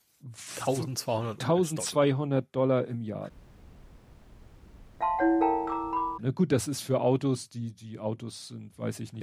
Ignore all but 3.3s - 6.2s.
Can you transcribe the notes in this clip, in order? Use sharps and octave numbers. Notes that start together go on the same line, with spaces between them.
E5 F5 A5 C6
E4 C#5 F#5
A4 A#4 F5 G5 A5 A#5
A#5 D6 E6
B5 D6